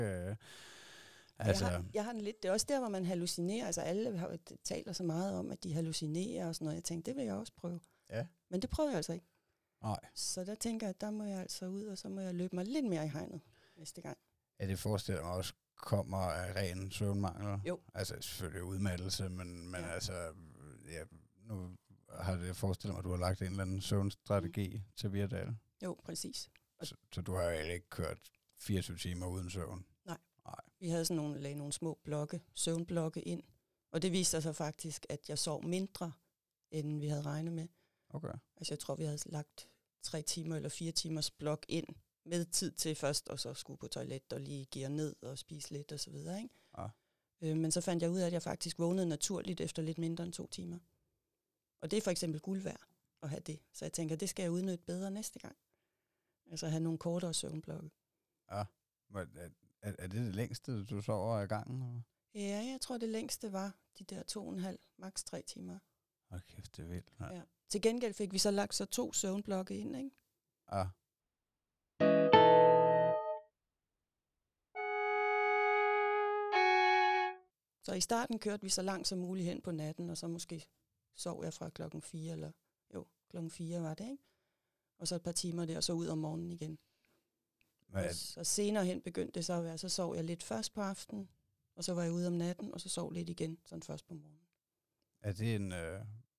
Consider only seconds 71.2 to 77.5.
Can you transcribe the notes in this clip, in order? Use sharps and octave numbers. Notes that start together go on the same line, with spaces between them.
E3 G#3 C#4 D#5
B2 E3 D#4 A4
G#4 F#5
F#4 G#5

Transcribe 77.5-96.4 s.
Så i starten kørte vi så langt som muligt hen på natten, og så måske sov jeg fra klokken 4, eller jo, klokken 4 var det, ikke? Og så et par timer der, og så ud om morgenen igen. Hvad? Og så senere hen begyndte det så at være, så sov jeg lidt først på aftenen, og så var jeg ude om natten, og så sov lidt igen, sådan først på morgenen. Er det en øh,